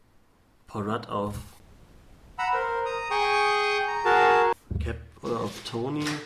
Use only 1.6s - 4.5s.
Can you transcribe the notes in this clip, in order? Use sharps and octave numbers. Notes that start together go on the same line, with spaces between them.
F#5 A#5 B5 E6
A#4 C5
A#5 D#6
G#4 G5 C#6 D#6
A#5
F#4 G#4 A#4 A5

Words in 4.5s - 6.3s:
Cap oder auf Tony,